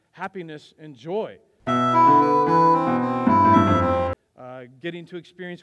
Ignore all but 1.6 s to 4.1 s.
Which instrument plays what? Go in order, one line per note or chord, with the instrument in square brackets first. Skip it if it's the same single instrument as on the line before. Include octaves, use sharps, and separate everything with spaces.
[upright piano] B2 [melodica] E5
[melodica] E4
[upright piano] D3
[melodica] B4
[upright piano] E3 [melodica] B4
[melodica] C4
[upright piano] B2
[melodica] C4
[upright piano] G2 [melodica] E4
[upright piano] A2
[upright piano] G2 [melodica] E5
[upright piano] F2
[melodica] C4